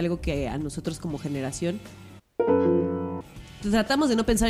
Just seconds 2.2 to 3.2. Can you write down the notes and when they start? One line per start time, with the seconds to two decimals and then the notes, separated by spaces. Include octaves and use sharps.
2.40 A#4
2.47 F#2 A4 B4
2.65 F3
2.80 F3